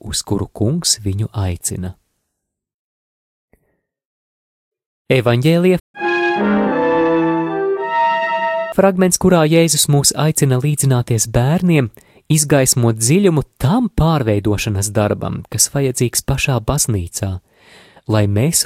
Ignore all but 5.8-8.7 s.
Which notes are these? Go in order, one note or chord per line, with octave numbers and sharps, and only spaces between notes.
F4 G#5
G#3 C4 D4 A#4
E3 A5
G4
E5 A#5